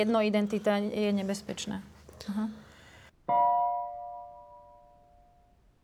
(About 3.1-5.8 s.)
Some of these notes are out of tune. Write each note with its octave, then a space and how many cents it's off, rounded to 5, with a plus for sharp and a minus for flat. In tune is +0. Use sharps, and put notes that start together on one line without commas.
D5 +0 F5 +25 B5 -25